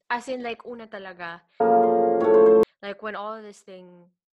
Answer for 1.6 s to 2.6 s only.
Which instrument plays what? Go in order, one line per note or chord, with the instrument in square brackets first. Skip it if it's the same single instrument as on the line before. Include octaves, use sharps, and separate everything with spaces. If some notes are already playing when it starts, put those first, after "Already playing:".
Already playing: [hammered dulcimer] F#2 C#3 F3 A#3 A4
C5
A2 A3 C#5
C5
C5